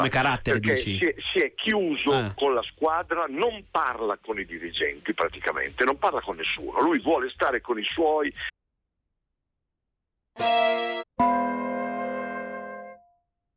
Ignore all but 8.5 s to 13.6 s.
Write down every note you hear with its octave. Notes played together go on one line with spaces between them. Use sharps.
A#3 F4 A#4 E5 F5
E2 G#3 B3 C5 F5 B5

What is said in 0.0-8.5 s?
Come carattere dici? Si è, si è chiuso eh. con la squadra, non parla con i dirigenti praticamente, non parla con nessuno, lui vuole stare con i suoi,